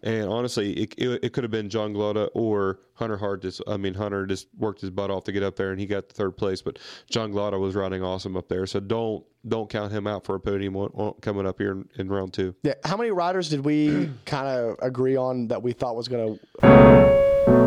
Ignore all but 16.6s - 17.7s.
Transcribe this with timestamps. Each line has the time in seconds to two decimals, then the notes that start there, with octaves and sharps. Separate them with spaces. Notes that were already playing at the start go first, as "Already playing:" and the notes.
16.63 C#2 B2 F#3 A3 C#5
17.47 B2 F#3 A3